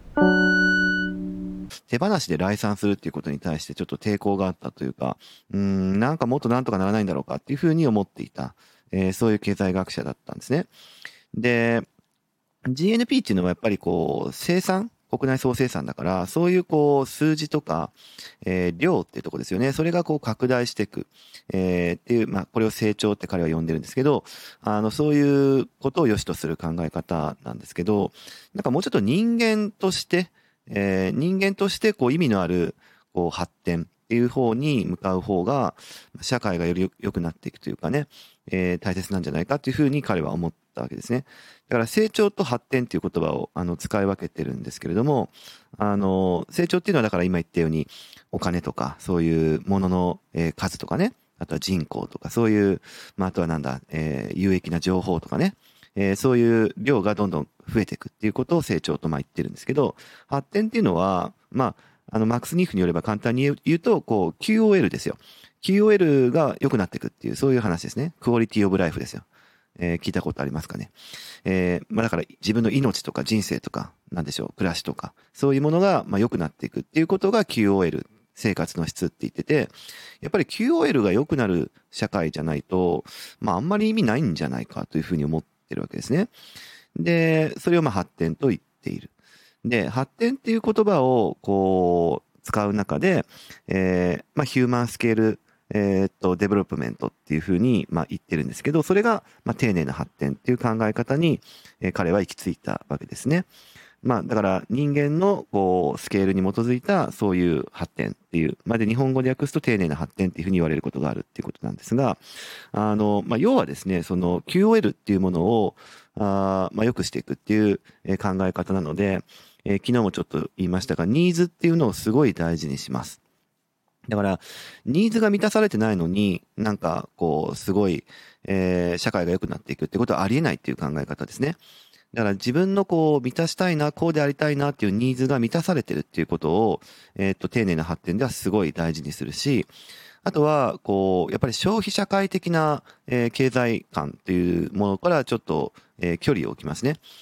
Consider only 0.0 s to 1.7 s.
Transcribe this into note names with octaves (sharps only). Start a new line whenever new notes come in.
F#3 D4 F#6